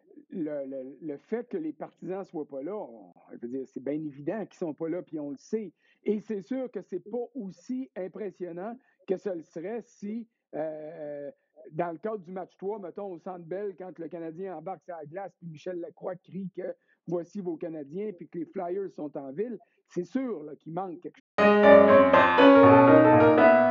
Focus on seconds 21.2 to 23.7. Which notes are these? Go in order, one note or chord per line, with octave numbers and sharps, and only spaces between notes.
G#3 D#5
F#2 D5
C4 C#5
F2 C5
C#4 B4
A#4
B2
A4
D#4 A#4
A4
A#2
A#4
B3 E5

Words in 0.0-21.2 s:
le, le, fait que les partisans ne soient pas là, je veux dire, c'est bien évident qu'ils ne sont pas là, puis on le sait. Et c'est sûr que ce n'est pas aussi impressionnant que ce le serait si dans le cadre du match 3, mettons au Centre Bell, quand le Canadien embarque sur la glace, puis Michel Lacroix crie que voici vos Canadiens, puis que les Flyers sont en ville, c'est sûr qu'il manque quelque